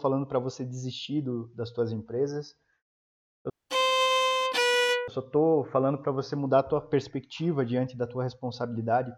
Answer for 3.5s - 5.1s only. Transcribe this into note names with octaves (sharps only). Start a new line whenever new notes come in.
C5
B4